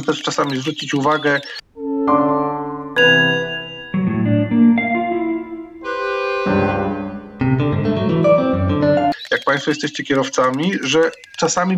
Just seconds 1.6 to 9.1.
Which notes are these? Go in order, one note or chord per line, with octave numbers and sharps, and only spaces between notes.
C#4 A4
D3 C6 D6
C3 E3 B3 B4 G#6 F7
F#3
A2
D4
A#3
F5
F4
E4
G4 B4 C5
C#2 G2
C3
D3
G#2
A3
F#3
E3
D5
C4
F#2
D3
D4
F5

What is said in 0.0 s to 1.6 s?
też czasami zwrócić uwagę,